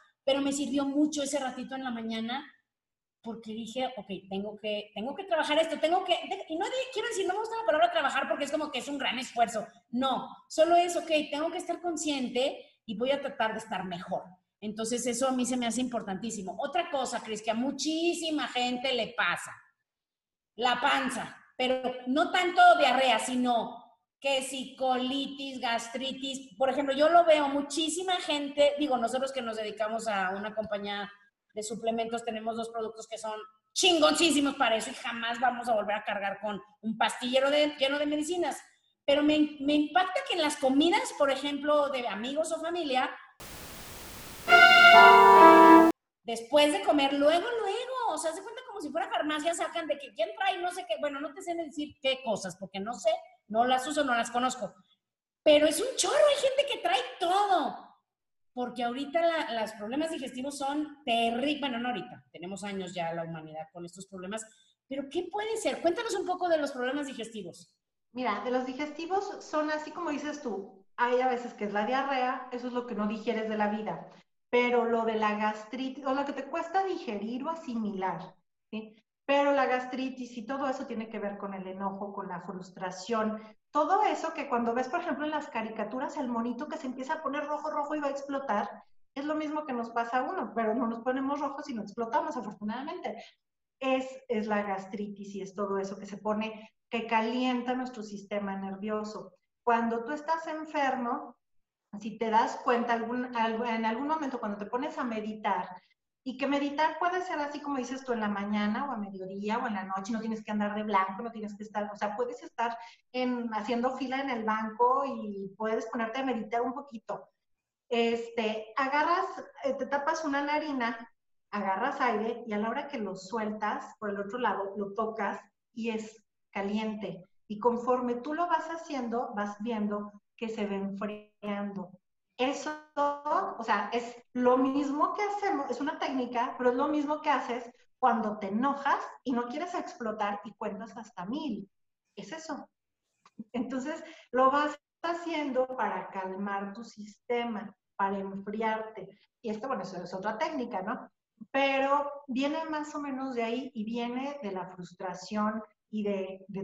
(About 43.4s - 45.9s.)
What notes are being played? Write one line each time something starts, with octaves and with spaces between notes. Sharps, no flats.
F5 F#5
G3 A#3 A4
E4